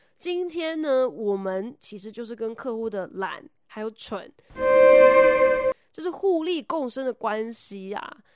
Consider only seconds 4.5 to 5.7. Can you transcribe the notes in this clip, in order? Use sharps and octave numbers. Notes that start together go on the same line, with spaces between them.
C5 D5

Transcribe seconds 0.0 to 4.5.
今天呢，我们其实就是跟客户的懒还有蠢，